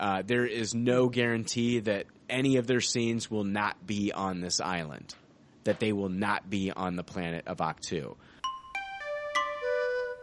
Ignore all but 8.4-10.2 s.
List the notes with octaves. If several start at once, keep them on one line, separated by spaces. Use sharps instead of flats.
C6
G5 D7
D5
C6 D6 B6
B4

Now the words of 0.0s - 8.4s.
Uh, there is no guarantee that any of their scenes will not be on this island. That they will not be on the planet of Ahch-To.